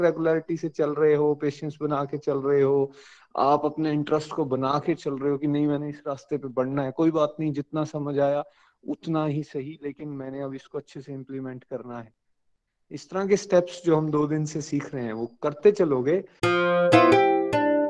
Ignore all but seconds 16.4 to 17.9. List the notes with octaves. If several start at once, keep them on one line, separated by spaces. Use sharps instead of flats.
F3
B3 E4 F4
G4
D4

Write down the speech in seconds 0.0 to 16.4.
रेगुलरिटी से चल रहे हो पेशेंस बना के चल रहे हो, आप अपने इंटरेस्ट को बना के चल रहे हो कि नहीं, मैंने इस रास्ते पे बढ़ना है, कोई बात नहीं, जितना समझ आया, उतना ही सही, लेकिन मैंने अब इसको अच्छे से इम्प्लीमेंट करना है। इस तरह के स्टेप्स जो हम दो दिन से सीख रहे हैं वो करते चलोगे